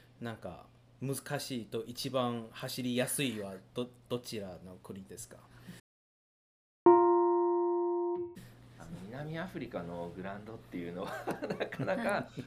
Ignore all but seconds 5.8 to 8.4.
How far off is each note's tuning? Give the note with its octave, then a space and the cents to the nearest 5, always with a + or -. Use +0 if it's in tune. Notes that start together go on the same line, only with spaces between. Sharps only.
F4 +0 A#5 +0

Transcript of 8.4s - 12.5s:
あの南アフリカのグラウンドっていうのはなかなか